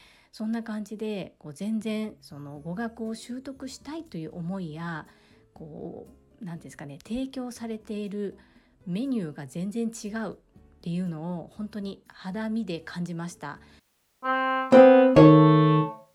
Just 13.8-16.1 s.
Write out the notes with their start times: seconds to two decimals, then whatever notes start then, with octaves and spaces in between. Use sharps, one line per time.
14.24 C4
14.72 B3 C4
15.16 D#3 A3 C#5